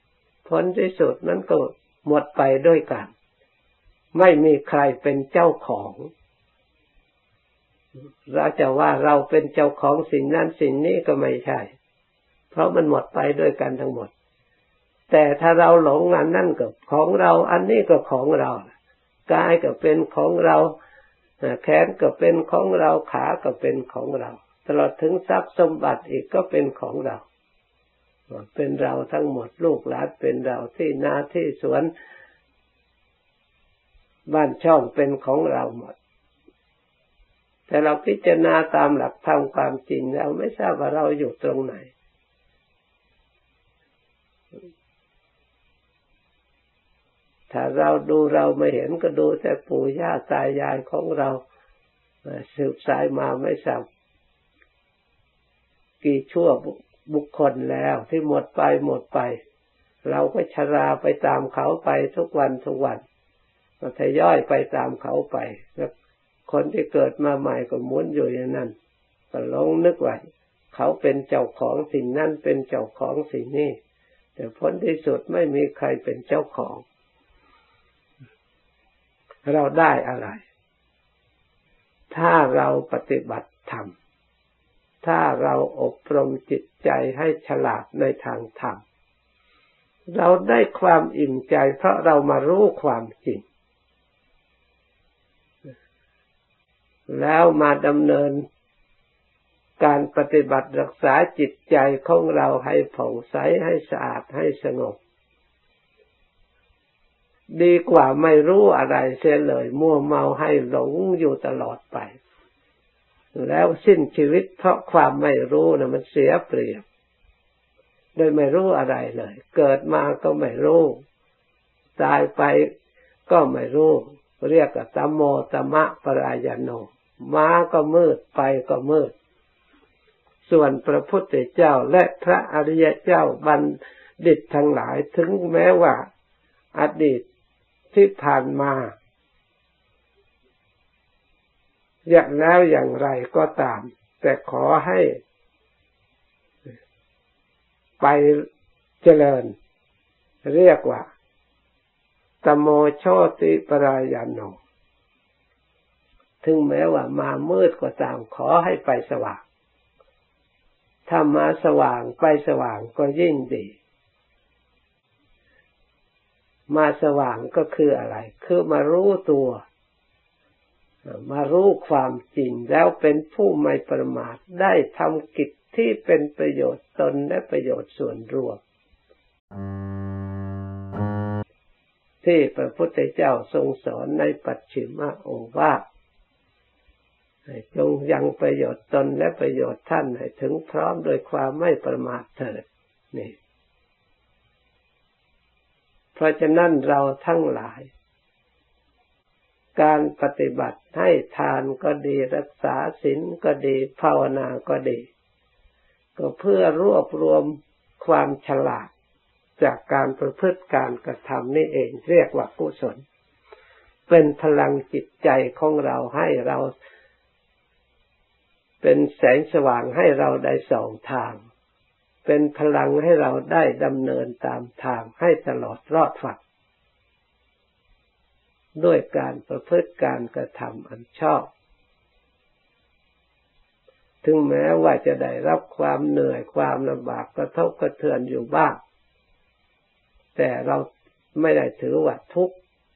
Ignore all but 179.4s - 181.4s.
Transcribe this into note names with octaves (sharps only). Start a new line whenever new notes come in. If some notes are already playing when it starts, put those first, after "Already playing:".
G2
G#2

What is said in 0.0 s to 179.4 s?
ผลที่สุดนั้นก็หมดไปด้วยกันไม่มีใครเป็นเจ้าของเราจะว่าเราเป็นเจ้าของสิ่งนั้นสิ่งนี้ก็ไม่ใช่เพราะมันหมดไปด้วยกันทั้งหมดแต่ถ้าเราหลงอันนั่นก็ของเรา อันนี้ก็ของเรากายก็เป็นของเราแขนก็เป็นของเราขาก็เป็นของเราตลอดถึงทรัพย์สมบัติอีกก็เป็นของเราเป็นเราทั้งหมดลูกหลานเป็นเราที่นาที่สวนบ้านช่องเป็นของเราหมดแต่เราพิจารณาตามหลักธรรมความจริงเราไม่ทราบว่าเราอยู่ตรงไหนถ้าเราดูเราไม่เห็นก็ดูแต่ปู่ย่าตายายของเราสืบสายมาไม่ทราบกี่ชั่วบุคคลแล้วที่หมดไปหมดไปเราก็ชราไปตามเขาไปทุกวันทุกวันก็ทยอยไปตามเขาไปแล้วคนที่เกิดมาใหม่ก็มุนอยู่อย่างนั้นก็ลงนึกว่าเขาเป็นเจ้าของสิ่งนั้นเป็นเจ้าของสิ่งนี้แต่ผลที่สุดไม่มีใครเป็นเจ้าของเราได้อะไรถ้าเราปฏิบัติธรรมถ้าเราอบรมจิตใจให้ฉลาดในทางธรรมเราได้ความอิ่มใจ เพราะเรามารู้ความจริงแล้วมาดำเนินการปฏิบัติรักษาจิตใจของเราให้ผ่องใสให้สะอาดให้สงบดีกว่าไม่รู้อะไรเสียเลย มัวเมาให้หลงอยู่ตลอดไปแล้วสิ้นชีวิตเพราะความไม่รู้นะมันเสียเปรียบโดยไม่รู้อะไรเลย เกิดมาก็ไม่รู้ตายไปก็ไม่รู้เรียกว่าตโมตมะปรายโนมาก็มืดไปก็มืดส่วนพระพุทธเจ้าและพระอริยเจ้าบัณฑิตทั้งหลายถึงแม้ว่าอดีตที่ผ่านมาอย่างแล้วอย่างไรก็ตามแต่ขอให้ไปเจริญเรียกว่าตโมโชติปรายานโนถึงแม้ว่ามามืดก็ตามขอให้ไปสว่างถ้ามาสว่างไปสว่างก็ยิ่งดีมาสว่างก็คืออะไร คือมารู้ตัวมารู้ความจริงแล้วเป็นผู้ไม่ประมาทได้ทำกิจที่เป็นประโยชน์ตนและประโยชน์ส่วนรวม